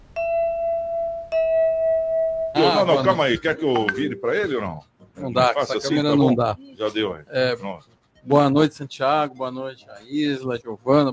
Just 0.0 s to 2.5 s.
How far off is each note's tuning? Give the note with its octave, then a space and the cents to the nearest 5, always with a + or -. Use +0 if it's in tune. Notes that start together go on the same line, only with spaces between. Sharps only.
E5 +25
E5 -25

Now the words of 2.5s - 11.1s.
que eu... Ah, Não, não, boa calma aí. Quer que eu vire para ele ou não? Não dá, Faça essa assim, câmera tá não dá. Já deu, aí. É, boa noite, Santiago. Boa noite, a Isla, Giovana.